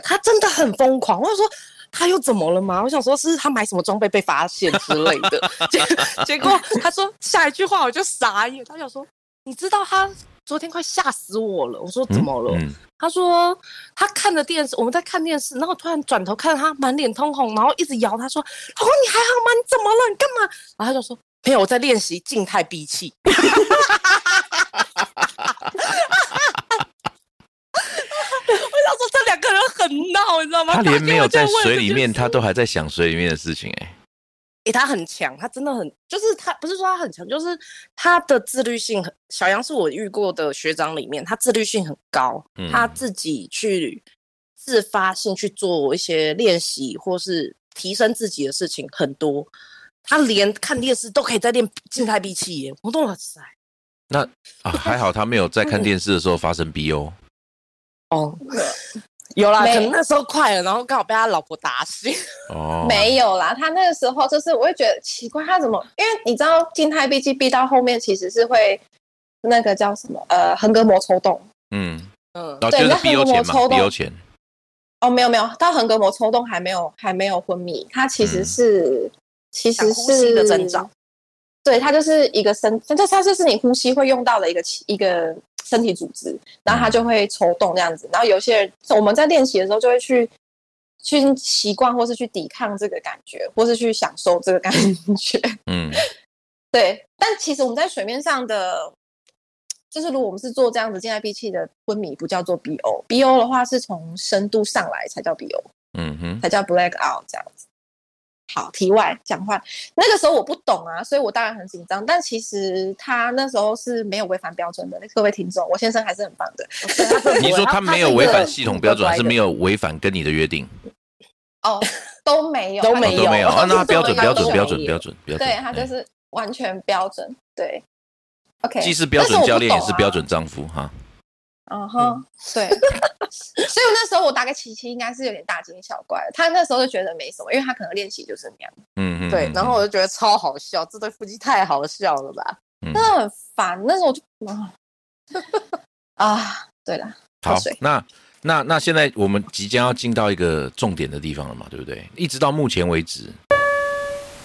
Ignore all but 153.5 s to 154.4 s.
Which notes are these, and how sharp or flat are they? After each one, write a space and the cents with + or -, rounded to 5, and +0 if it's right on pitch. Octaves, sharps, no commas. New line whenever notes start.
C#5 +45